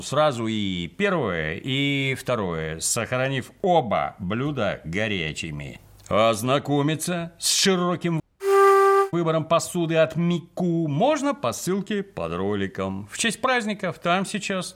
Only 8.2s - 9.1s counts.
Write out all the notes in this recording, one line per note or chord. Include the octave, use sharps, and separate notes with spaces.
G4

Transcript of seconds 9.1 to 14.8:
выбором посуды от Мику можно по ссылке под роликом. В честь праздников там сейчас